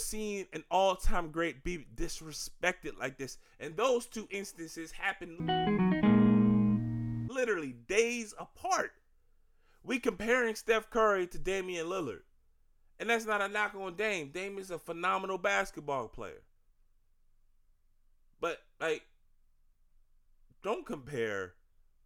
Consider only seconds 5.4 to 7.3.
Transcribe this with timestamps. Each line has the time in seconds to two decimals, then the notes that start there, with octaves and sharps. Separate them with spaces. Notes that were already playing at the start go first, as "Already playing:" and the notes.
Already playing: E3 B3 D#4
5.48 F#4 F#5
5.67 G#3 G#4
5.79 F#3 F#4
5.92 D#4
6.03 A#2 G#3 A#3 D#4 G#4